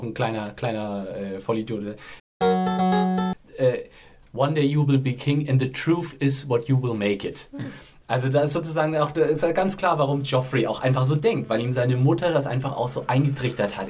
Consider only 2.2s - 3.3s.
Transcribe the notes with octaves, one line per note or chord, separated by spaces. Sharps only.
F#3 A#4
A4
F#3
G#4
A4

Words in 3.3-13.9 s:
äh, One day you will be king and the truth is what you will make it. Also da ist sozusagen auch, da ist ja ganz klar, warum Joffrey auch einfach so denkt, weil ihm seine Mutter das einfach auch so eingetrichtert hat.